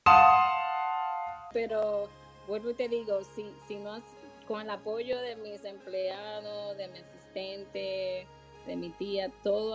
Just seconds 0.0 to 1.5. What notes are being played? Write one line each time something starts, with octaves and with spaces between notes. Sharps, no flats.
F5 F#5 A5 C6 D#6 E7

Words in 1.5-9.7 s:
pero vuelvo y te digo, si, si no con el apoyo de mis empleados, de mi asistente, de mi tía, todo